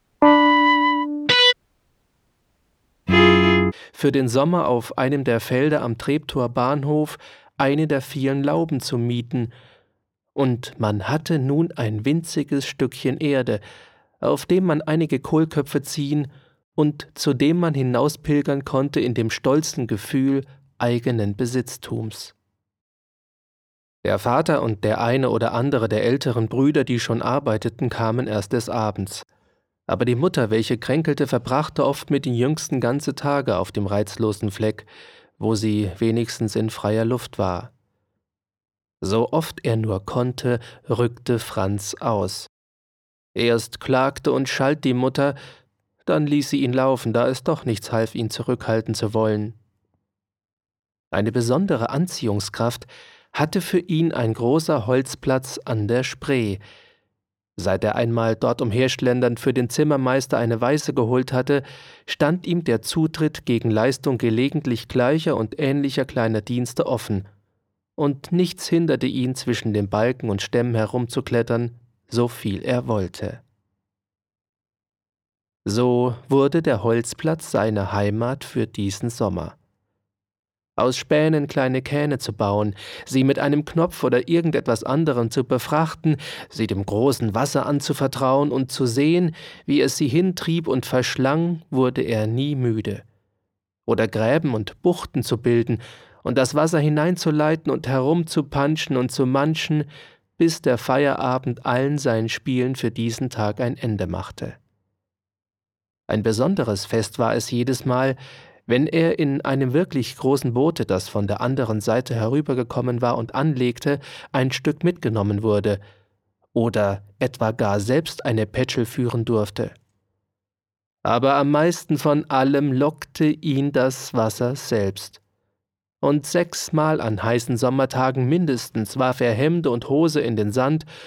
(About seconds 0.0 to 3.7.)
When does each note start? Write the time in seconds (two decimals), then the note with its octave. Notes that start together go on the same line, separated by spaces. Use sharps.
0.22 D4 B5
1.30 B4
3.09 F#2 E4 F4 G#4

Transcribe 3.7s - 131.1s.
für den Sommer auf einem der Felder am Treptower Bahnhof eine der vielen Lauben zu mieten, und man hatte nun ein winziges Stückchen Erde, auf dem man einige Kohlköpfe ziehen und zu dem man hinauspilgern konnte in dem stolzen Gefühl eigenen Besitztums. Der Vater und der eine oder andere der älteren Brüder, die schon arbeiteten, kamen erst des Abends. Aber die Mutter, welche kränkelte, verbrachte oft mit den Jüngsten ganze Tage auf dem reizlosen Fleck, wo sie wenigstens in freier Luft war. So oft er nur konnte, rückte Franz aus. Erst klagte und schalt die Mutter, dann ließ sie ihn laufen, da es doch nichts half, ihn zurückhalten zu wollen. Eine besondere Anziehungskraft hatte für ihn ein großer Holzplatz an der Spree. Seit er einmal dort umherschlendernd für den Zimmermeister eine Weiße geholt hatte, stand ihm der Zutritt gegen Leistung gelegentlich gleicher und ähnlicher kleiner Dienste offen, und nichts hinderte ihn, zwischen den Balken und Stämmen herumzuklettern, so viel er wollte. So wurde der Holzplatz seine Heimat für diesen Sommer. aus Spänen kleine Kähne zu bauen, sie mit einem Knopf oder irgendetwas anderem zu befrachten, sie dem großen Wasser anzuvertrauen und zu sehen, wie es sie hintrieb und verschlang, wurde er nie müde. Oder Gräben und Buchten zu bilden und das Wasser hineinzuleiten und herumzupanschen und zu manchen, bis der Feierabend allen seinen Spielen für diesen Tag ein Ende machte. Ein besonderes Fest war es jedes Mal, wenn er in einem wirklich großen Boote, das von der anderen Seite herübergekommen war und anlegte, ein Stück mitgenommen wurde, oder etwa gar selbst eine Petschel führen durfte. Aber am meisten von allem lockte ihn das Wasser selbst. Und sechsmal an heißen Sommertagen mindestens warf er Hemde und Hose in den Sand